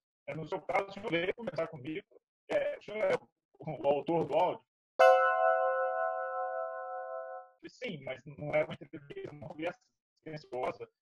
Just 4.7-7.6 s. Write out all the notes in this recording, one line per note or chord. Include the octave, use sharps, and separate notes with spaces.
C5 E5 F#5 C6 E6 F#6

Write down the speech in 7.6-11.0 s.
Eu falei, sim, mas não era uma entrevista, uma conversa silenciosa.